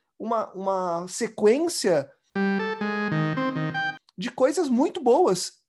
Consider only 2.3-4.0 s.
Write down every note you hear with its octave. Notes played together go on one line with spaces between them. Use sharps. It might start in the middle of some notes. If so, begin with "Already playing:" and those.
G3
A4
G#3
D#3
C4
D#3
G5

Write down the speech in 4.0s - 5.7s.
de coisas muito boas.